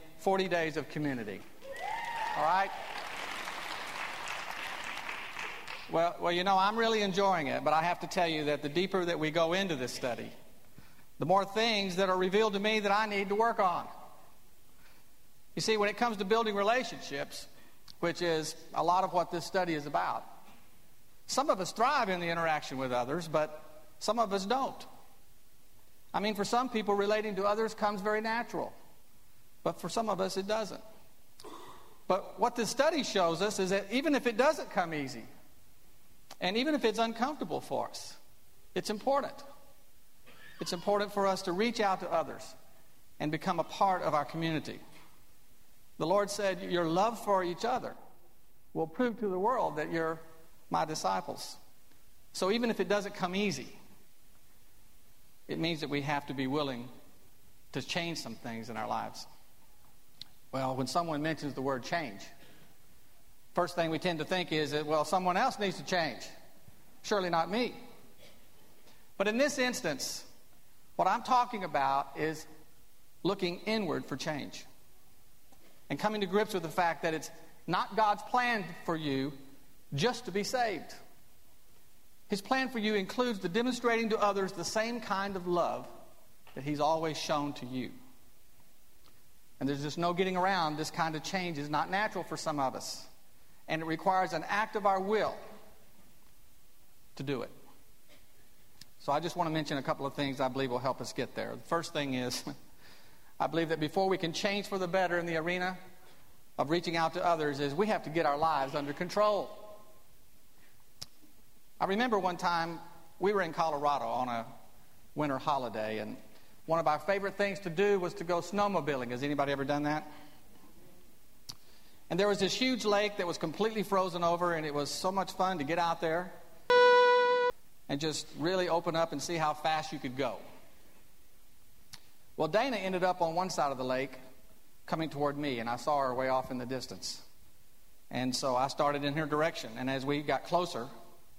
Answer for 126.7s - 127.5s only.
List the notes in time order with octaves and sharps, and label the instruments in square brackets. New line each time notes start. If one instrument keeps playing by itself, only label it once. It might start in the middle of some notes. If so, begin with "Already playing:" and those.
Already playing: [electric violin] B4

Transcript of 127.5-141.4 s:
and just really open up and see how fast you could go. Well, Dana ended up on one side of the lake coming toward me, and I saw her way off in the distance. And so I started in her direction, and as we got closer,